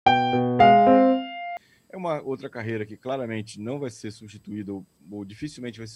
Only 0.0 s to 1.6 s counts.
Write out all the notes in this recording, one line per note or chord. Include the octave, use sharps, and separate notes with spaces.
B2 G5
B2
G#3 F5
C4